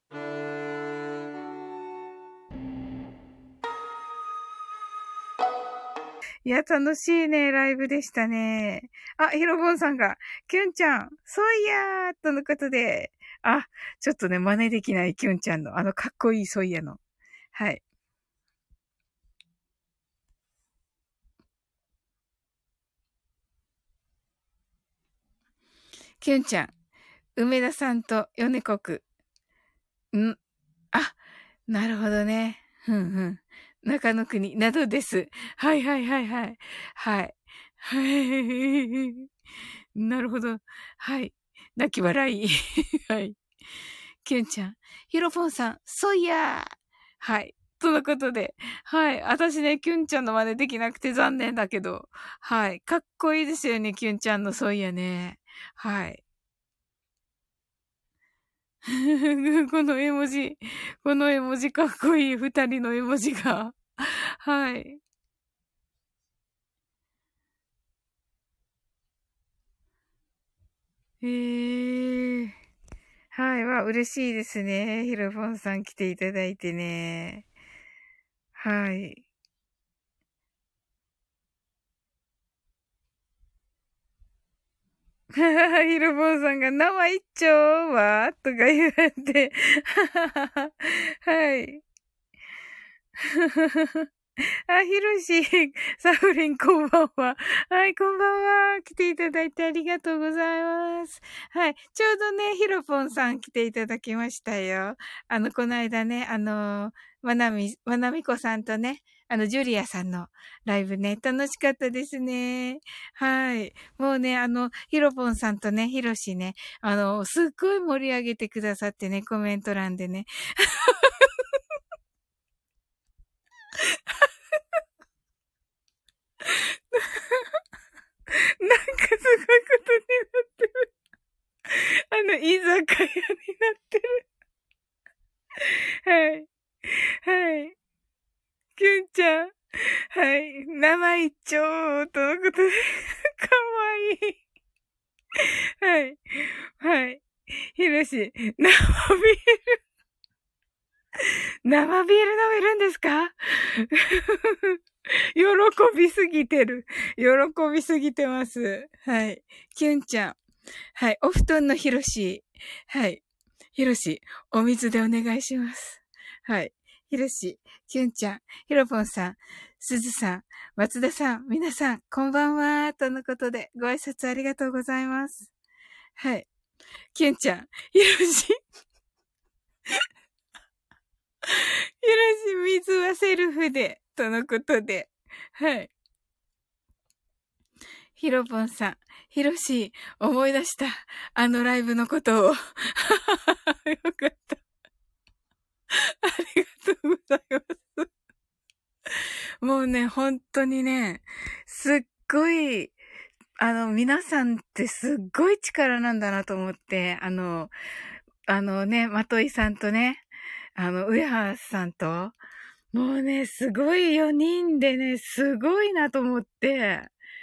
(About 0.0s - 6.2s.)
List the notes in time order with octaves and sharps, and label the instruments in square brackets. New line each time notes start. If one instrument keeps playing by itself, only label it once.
[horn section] D3 E4 [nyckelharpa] D4
[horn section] F#4 A5
[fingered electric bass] D#1 B1 C#3 C4
[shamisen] A#4 [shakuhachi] D#6
[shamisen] B4 E5 F#5
D#3